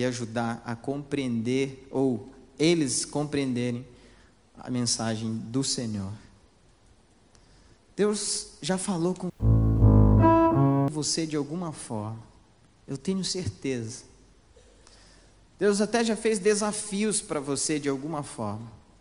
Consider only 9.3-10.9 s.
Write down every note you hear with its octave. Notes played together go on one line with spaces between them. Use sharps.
A1
G#1
E4
C#3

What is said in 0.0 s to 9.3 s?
ajudar a compreender ou eles compreenderem a mensagem do Senhor. Deus já falou com